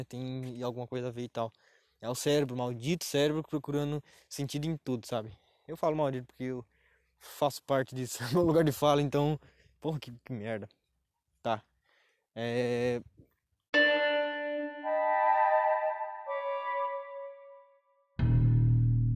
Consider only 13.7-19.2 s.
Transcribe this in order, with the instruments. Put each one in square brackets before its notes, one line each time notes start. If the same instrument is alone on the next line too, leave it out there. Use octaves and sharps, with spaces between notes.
[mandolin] D4
[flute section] D#5 G5 A5 B5
C#5 B5 D6
[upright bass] D#1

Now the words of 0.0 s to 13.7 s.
Tem alguma coisa a ver e tal. É o cérebro, maldito cérebro, procurando sentido em tudo, sabe? Eu falo maldito porque eu faço parte disso, é meu lugar de fala, então, porra, que, que merda. Tá. É...